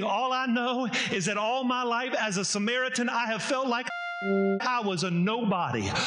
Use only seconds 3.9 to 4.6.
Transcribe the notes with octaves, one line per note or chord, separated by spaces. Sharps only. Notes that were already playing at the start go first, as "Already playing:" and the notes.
Already playing: F5
G3